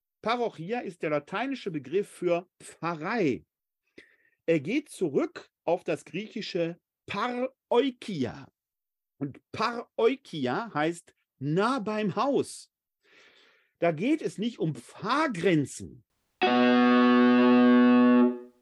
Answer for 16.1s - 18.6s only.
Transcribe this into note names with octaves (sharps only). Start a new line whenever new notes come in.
B3 F#4